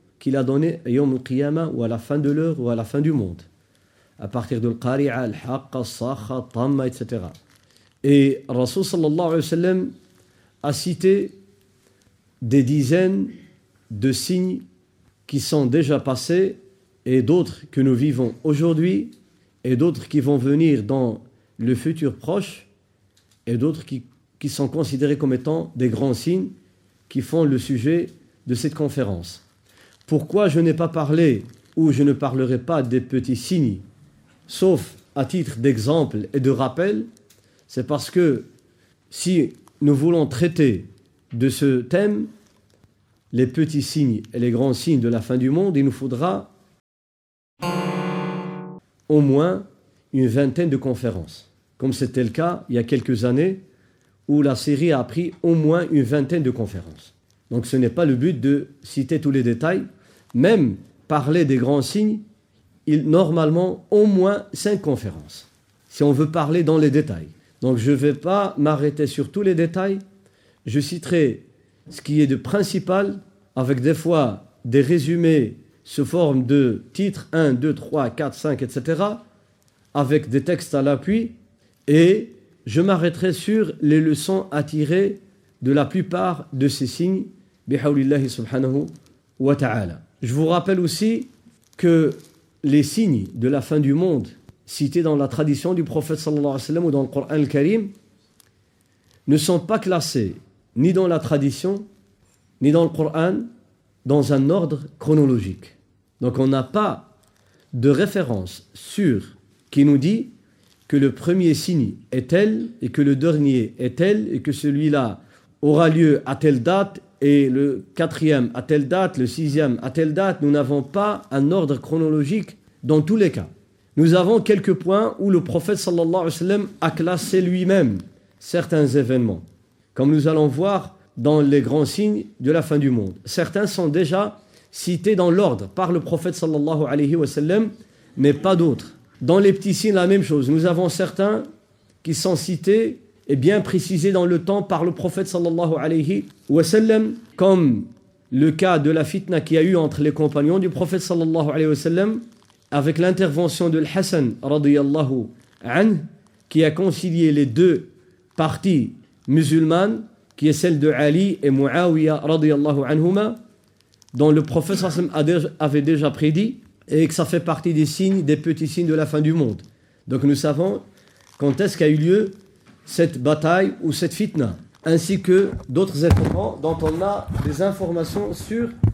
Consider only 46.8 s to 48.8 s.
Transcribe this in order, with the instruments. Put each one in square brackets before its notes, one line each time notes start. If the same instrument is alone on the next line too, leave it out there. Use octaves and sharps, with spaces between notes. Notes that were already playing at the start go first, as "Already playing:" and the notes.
[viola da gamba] D3 D#3 F#3 [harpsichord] F3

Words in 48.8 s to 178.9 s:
au moins une vingtaine de conférences, comme c'était le cas il y a quelques années, où la série a pris au moins une vingtaine de conférences. Donc ce n'est pas le but de citer tous les détails, même parler des grands signes, il normalement au moins cinq conférences, si on veut parler dans les détails. Donc je ne vais pas m'arrêter sur tous les détails. Je citerai ce qui est de principal, avec des fois des résumés sous forme de titres 1, 2, 3, 4, 5, etc., avec des textes à l'appui, et je m'arrêterai sur les leçons à tirer de la plupart de ces signes, subhanahu wa ta'ala. Je vous rappelle aussi que les signes de la fin du monde cités dans la tradition du prophète sallallahu alayhi wa ou dans le Coran al-Karim ne sont pas classés ni dans la tradition ni dans le Coran dans un ordre chronologique. Donc on n'a pas de référence sûre qui nous dit que le premier signe est tel et que le dernier est tel et que celui-là aura lieu à telle date et le quatrième à telle date, le sixième à telle date. Nous n'avons pas un ordre chronologique dans tous les cas nous avons quelques points où le prophète sallallahu wa sallam a classé lui-même certains événements, comme nous allons voir dans les grands signes de la fin du monde. Certains sont déjà cités dans l'ordre par le prophète sallallahu alayhi wa sallam, mais pas d'autres. Dans les petits signes, la même chose. Nous avons certains qui sont cités et bien précisés dans le temps par le prophète sallallahu alayhi wa sallam, comme le cas de la fitna qui a eu entre les compagnons du prophète sallallahu alayhi wa sallam, avec l'intervention de Hassan radiyallahu an, qui a concilié les deux parties musulmanes, qui est celle de Ali et Muawiyah radiyallahu anhuma, dont le prophète avait déjà prédit, et que ça fait partie des signes, des petits signes de la fin du monde. Donc nous savons quand est-ce qu'a eu lieu cette bataille ou cette fitna, ainsi que d'autres événements dont on a des informations sur